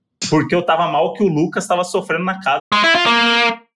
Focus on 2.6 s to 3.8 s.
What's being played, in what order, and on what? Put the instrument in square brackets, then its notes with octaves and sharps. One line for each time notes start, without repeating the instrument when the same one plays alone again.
[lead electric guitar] G#3
E4
F4
A#3